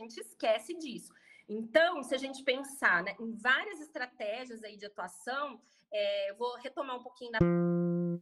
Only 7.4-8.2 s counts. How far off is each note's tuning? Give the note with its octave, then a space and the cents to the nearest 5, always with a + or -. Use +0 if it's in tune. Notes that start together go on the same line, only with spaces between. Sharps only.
F3 -15